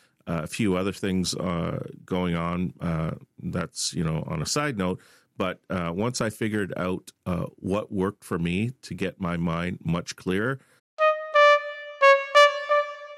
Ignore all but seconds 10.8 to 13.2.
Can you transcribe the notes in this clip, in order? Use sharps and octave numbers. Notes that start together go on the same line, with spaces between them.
D#5
D5
C#5
D5
D5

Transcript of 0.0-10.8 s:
uh, a few other things uh, going on. Uh, that's you know on a side note. But uh, once I figured out uh, what worked for me to get my mind much clearer,